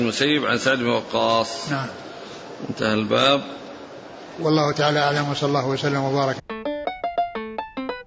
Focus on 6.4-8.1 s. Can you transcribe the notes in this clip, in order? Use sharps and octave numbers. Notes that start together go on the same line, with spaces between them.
A3
D4
F#5
F5
F5
A3
A5
C4
B4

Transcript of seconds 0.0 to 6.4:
المسيب عن سعد بن وقاص. نعم. انتهى الباب. والله تعالى أعلم وصلى الله وسلم وبارك